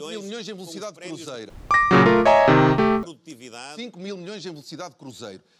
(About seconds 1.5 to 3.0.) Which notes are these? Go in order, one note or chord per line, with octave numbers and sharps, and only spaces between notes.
D6 A#6
A#2 C#3 F#3
A3 F4 A#4
C#5 D#5 E5 G#5 A#5
C3 D#3
A3 G4